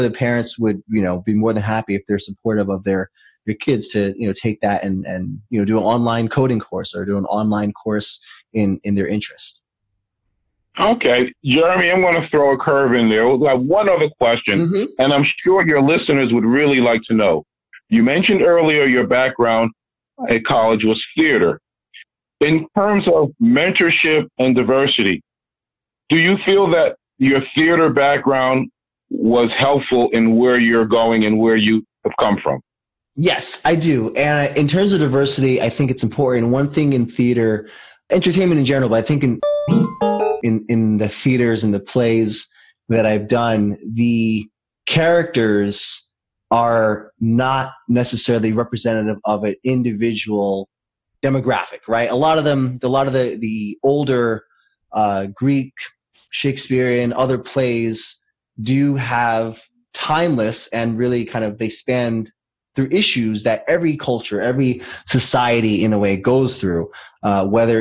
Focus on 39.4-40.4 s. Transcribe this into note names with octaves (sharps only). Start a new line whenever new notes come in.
D5
C#3 E3 F3 G3 A3 A#3
C6
G#3 A#4 D5 G#5
G#4 A4 D#5 F#5